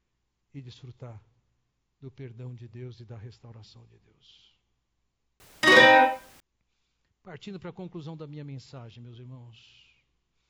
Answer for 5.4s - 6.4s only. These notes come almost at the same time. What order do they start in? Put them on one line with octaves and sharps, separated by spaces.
D#4 F#4 B4 C4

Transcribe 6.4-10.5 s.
Partindo para a conclusão da minha mensagem, meus irmãos,